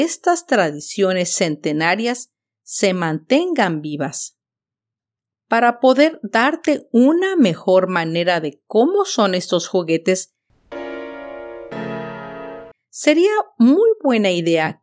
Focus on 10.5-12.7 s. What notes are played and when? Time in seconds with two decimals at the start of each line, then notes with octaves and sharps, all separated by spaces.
10.72 C#4 E4 F4 A#4 C#5 D5
11.71 C#3 F3 A3 A#4 E5 A6